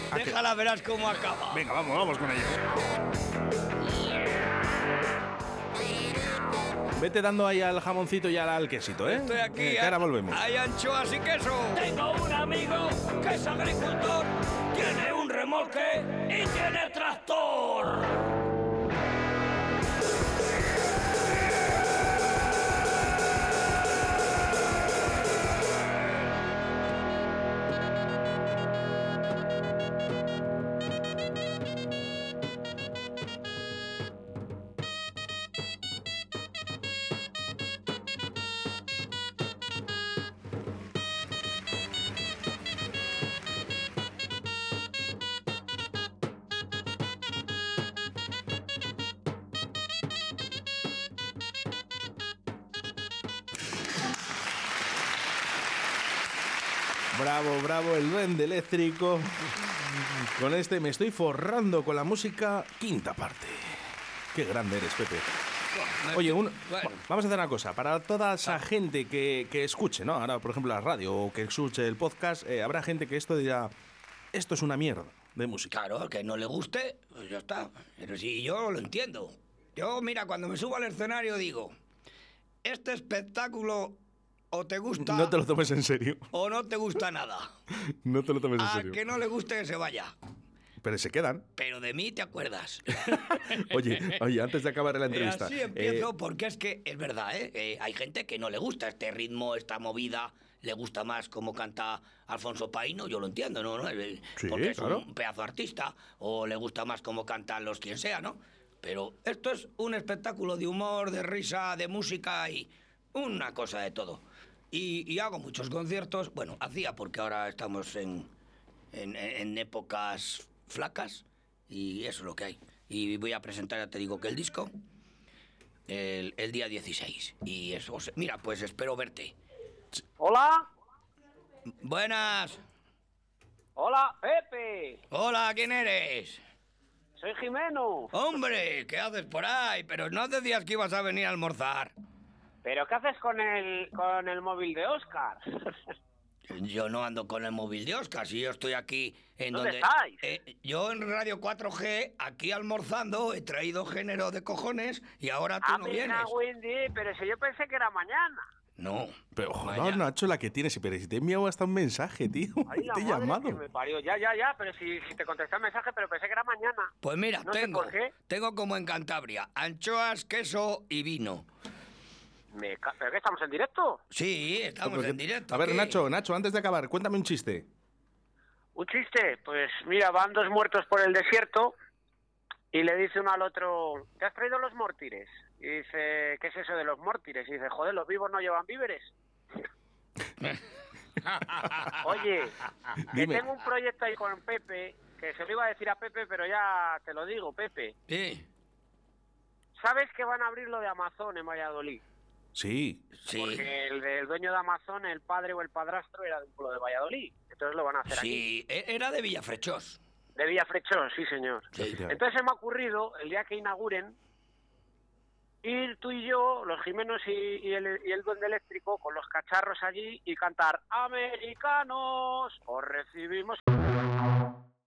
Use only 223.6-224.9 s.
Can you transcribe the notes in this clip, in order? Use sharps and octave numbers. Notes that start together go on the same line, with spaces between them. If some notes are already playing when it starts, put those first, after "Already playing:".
B2
E2
B2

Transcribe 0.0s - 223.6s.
Ah, Déjala, verás cómo acaba. Venga, vamos, vamos con ello. Vete dando ahí al jamoncito y al quesito, ¿eh? Estoy aquí. Eh, ahora volvemos. Hay anchoas y queso. Tengo un amigo que es agricultor, tiene un remolque y tiene tractor. Bravo, el duende eléctrico. Con este me estoy forrando con la música quinta parte. Qué grande eres, Pepe. Oye, un- vamos a hacer una cosa. Para toda esa gente que, que escuche, ¿no? Ahora, por ejemplo, la radio o que escuche el podcast, eh, habrá gente que esto dirá, esto es una mierda de música. Claro, que no le guste, pues ya está. Pero sí, yo lo entiendo. Yo, mira, cuando me subo al escenario digo, este espectáculo o te gusta No te lo tomes en serio. o no te gusta nada. No te lo tomes en A serio. que no le guste que se vaya. Pero se quedan. Pero de mí te acuerdas. Oye, oye, antes de acabar la entrevista. Así eh, empiezo porque es que es verdad, ¿eh? Eh, Hay gente que no le gusta este ritmo, esta movida, le gusta más como canta Alfonso Paino, yo lo entiendo, ¿no? ¿No? Eh, Sí, porque es claro. un pedazo artista, o le gusta más como cantan los quien sea, ¿no? Pero esto es un espectáculo de humor, de risa, de música y una cosa de todo. Y, y hago muchos conciertos, bueno, hacía porque ahora estamos en, en, en épocas flacas y eso es lo que hay. Y voy a presentar, ya te digo, que el disco el, el día 16. Y eso, mira, pues espero verte. Hola, Buenas. hola, Pepe. Hola, ¿quién eres? Soy Jimeno. Hombre, ¿qué haces por ahí? Pero no decías que ibas a venir a almorzar. ¿Pero qué haces con el, con el móvil de Oscar? Yo no ando con el móvil de Oscar, si yo estoy aquí en ¿Dónde donde... estáis? Eh, yo en Radio 4G, aquí almorzando, he traído género de cojones y ahora tú ah, no me vienes. diez, pero si yo pensé que era mañana. No. Pero joder. Nacho, la que tienes. Pero si te he enviado hasta un mensaje, tío. Ay, la te he madre llamado. que me parió. Ya, ya, ya, pero si, si te contesté el mensaje, pero pensé que era mañana. Pues mira, No tengo, tengo como en Cantabria, anchoas, queso y vino. Me ca- ¿Pero qué, estamos en directo? Sí, estamos en directo. A ver, ¿qué? Nacho, Nacho, antes de acabar, cuéntame un chiste. ¿Un chiste? Pues mira, van dos muertos por el desierto y le dice uno al otro, ¿te has traído los mórtires? Y dice, ¿qué es eso de los mórtires? Y dice, joder, los vivos no llevan víveres. Oye, que tengo un proyecto ahí con Pepe, que se lo iba a decir a Pepe, pero ya te lo digo, Pepe. Sí, ¿Sabes que van a abrir lo de Amazon en Valladolid? Sí. sí. Porque el, del dueño de Amazon, el padre o el padrastro, era de un pueblo de Valladolid. Entonces lo van a hacer aquí. Sí, e- era de Villafrechós. De Villafrechón, sí, señor. Sí. Entonces se me ha ocurrido, el día que inauguren, ir tú y yo, los Jimenos y, y el, y el Duende Eléctrico, con los cacharros allí y cantar Americanos, os recibimos